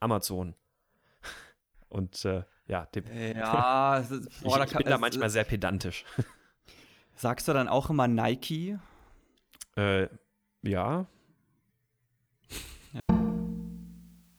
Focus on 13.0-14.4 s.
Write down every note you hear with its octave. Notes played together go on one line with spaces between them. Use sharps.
A#1 F3 A3 A#3